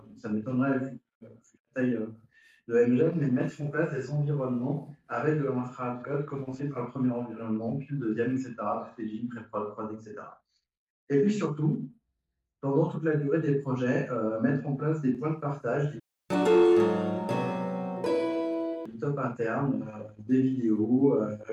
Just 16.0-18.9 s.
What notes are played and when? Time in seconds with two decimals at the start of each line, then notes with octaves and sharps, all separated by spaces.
16.30 F#3 D4 F#4
16.45 F4 F#4 A4
16.76 G#2 F#3
17.29 C3 F#3 B3
18.04 E4 B4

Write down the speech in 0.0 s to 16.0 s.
ça m'étonnerait vu la taille de MGen, mais mettre en place des environnements avec de l'infra code, commencer par le premier environnement, puis le deuxième, etc., stratégie, pré-prod, prod, etc. Et puis surtout, pendant toute la durée des projets, euh, mettre en place des points de partage, des